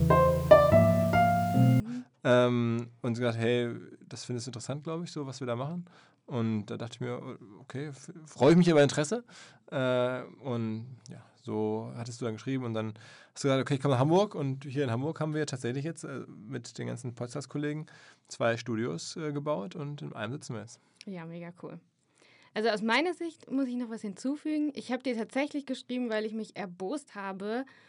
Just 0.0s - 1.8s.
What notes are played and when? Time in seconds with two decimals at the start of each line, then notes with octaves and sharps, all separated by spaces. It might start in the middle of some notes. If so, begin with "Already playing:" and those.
Already playing: E2 C#3 E3
0.10 C5
0.51 D5
0.72 G#2 F3 A#3 E5
1.13 F5
1.54 B2 F#3 A3 C4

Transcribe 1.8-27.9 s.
Mhm. Ähm, und gesagt, hey, das findest du interessant, glaube ich, so, was wir da machen. Und da dachte ich mir, okay, freue ich mich über Interesse. Äh, und ja, so hattest du dann geschrieben und dann hast du gesagt, okay, ich komme nach Hamburg und hier in Hamburg haben wir tatsächlich jetzt äh, mit den ganzen Podcast-Kollegen zwei Studios äh, gebaut und in einem sitzen wir jetzt. Ja, mega cool. Also aus meiner Sicht muss ich noch was hinzufügen. Ich habe dir tatsächlich geschrieben, weil ich mich erbost habe